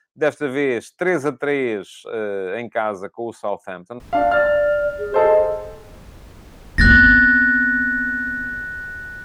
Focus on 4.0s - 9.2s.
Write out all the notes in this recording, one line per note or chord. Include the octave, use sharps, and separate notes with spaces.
D4 F5
D5 F6 A6
G#4
G#4 A4 C5 D#5
B3 C4 F#6 A6 A#6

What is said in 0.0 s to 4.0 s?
desta vez 3 a 3 uh, eh, em casa com o Southampton.